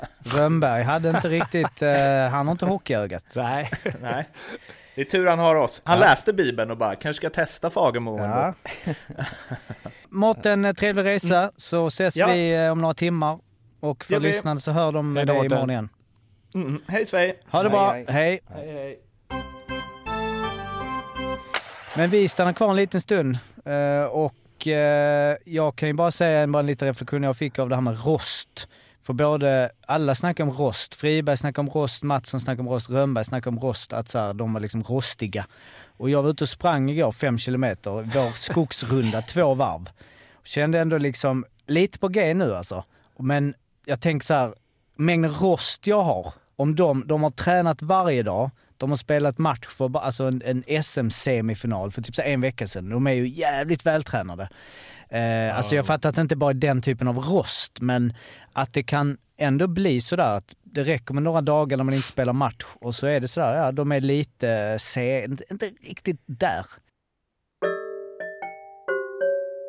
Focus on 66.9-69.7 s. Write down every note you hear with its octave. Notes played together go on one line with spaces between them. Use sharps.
G4 A4 D5 D#5 E6
D#5
G5
F#4 G4 C5
C#5